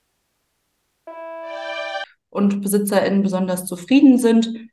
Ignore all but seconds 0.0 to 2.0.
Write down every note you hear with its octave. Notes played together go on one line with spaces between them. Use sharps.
E4
D5 G5